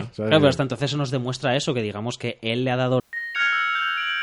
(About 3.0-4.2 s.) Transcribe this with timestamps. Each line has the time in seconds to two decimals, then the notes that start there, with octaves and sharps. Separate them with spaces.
3.13 A#6
3.35 F6 F#6 G#6 A#6 C#7 F7
3.53 E6
3.75 G6
3.97 D7 F#7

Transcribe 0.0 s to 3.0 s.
¿sabes? Claro, pero hasta entonces eso nos demuestra eso, que digamos que él le ha dado